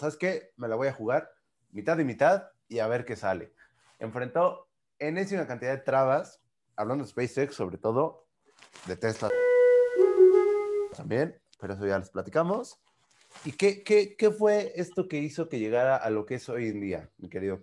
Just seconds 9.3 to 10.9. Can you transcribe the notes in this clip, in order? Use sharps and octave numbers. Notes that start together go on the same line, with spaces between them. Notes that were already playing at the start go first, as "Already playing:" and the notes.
Already playing: B4
B4
F#4
G#4
F#4
G#4
G#4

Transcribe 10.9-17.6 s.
también, pero eso ya les platicamos. ¿Y qué, qué, qué, fue esto que hizo que llegara a lo que es hoy en día, mi querido